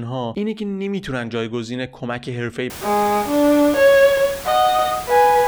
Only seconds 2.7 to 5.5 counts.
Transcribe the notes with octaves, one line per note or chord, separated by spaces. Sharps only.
G#3
D4
C#5
D#5 F#5
B4 G#5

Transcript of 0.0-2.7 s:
ها اینه که نمی‌تونن جایگزین کمک حرفه‌ای